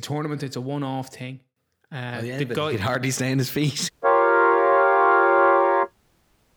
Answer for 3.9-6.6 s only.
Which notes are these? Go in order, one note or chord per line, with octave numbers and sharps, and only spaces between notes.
F4 G4 A#4 C#5 F5